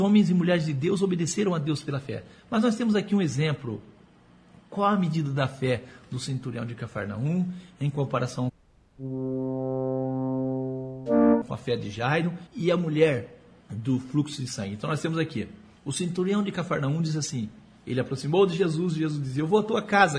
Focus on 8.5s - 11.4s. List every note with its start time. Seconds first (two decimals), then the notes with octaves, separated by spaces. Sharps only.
9.01 C3
11.08 A#3 D4